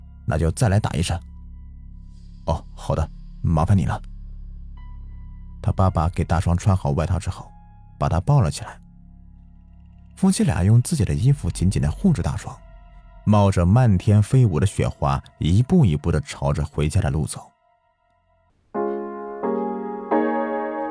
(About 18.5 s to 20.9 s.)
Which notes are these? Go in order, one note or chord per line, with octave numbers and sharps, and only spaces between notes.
G#3 C#4 F4
G3 A#3 C#4 G#4
A#3 D#4 G#4 C#5